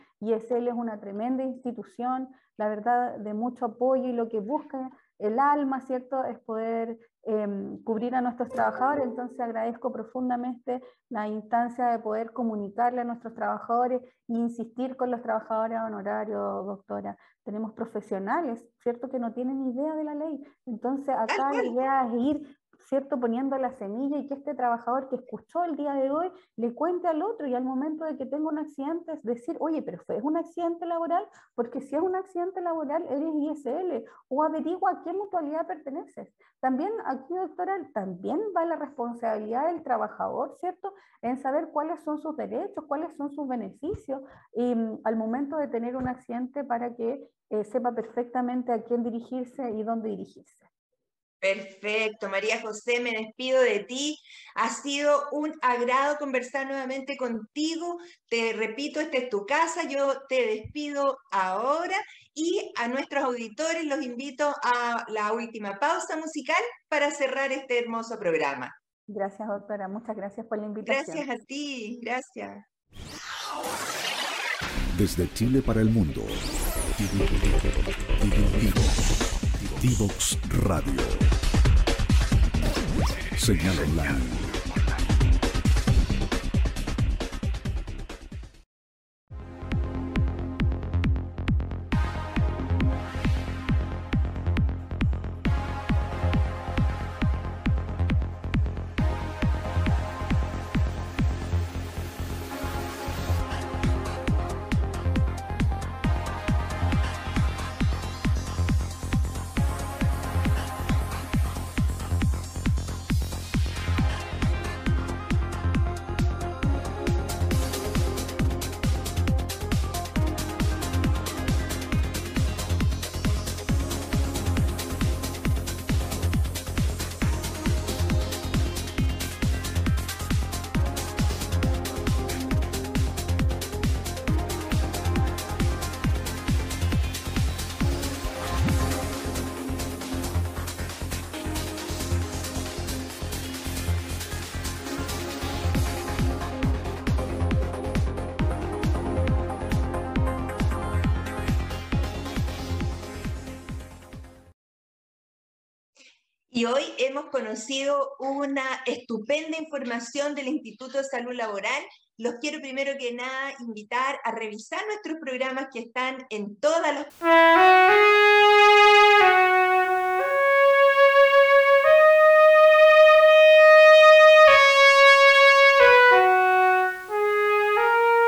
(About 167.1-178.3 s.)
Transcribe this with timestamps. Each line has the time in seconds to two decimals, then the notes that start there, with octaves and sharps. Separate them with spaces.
167.24 E4
167.56 F#4
167.88 G#4
169.21 F#4
169.86 F#4
170.20 C#5
171.84 D#5
173.16 D#5
174.48 C#5
175.80 B4
176.12 F#4
177.11 G#4
177.77 A#4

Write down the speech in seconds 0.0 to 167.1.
ISL es una tremenda institución, la verdad de mucho apoyo y lo que busca el alma, ¿cierto? Es poder em, cubrir a nuestros trabajadores. Entonces agradezco profundamente la instancia de poder comunicarle a nuestros trabajadores e insistir con los trabajadores honorarios, doctora. Tenemos profesionales, ¿cierto? Que no tienen idea de la ley. Entonces acá la idea es ir ¿cierto? Poniendo la semilla y que este trabajador que escuchó el día de hoy le cuente al otro y al momento de que tenga un accidente es decir, oye, pero ¿es un accidente laboral? Porque si es un accidente laboral, eres ISL o averigua a qué mutualidad perteneces. También aquí, doctora, también va la responsabilidad del trabajador, ¿cierto? En saber cuáles son sus derechos, cuáles son sus beneficios y mm, al momento de tener un accidente para que eh, sepa perfectamente a quién dirigirse y dónde dirigirse. Perfecto, María José, me despido de ti. Ha sido un agrado conversar nuevamente contigo. Te repito, esta es tu casa. Yo te despido ahora y a nuestros auditores los invito a la última pausa musical para cerrar este hermoso programa. Gracias, doctora. Muchas gracias por la invitación. Gracias a ti. Gracias. Desde Chile para el mundo. Divox Radio. Señal online. Y hoy hemos conocido una estupenda información del Instituto de Salud Laboral. Los quiero primero que nada invitar a revisar nuestros programas que están en todas las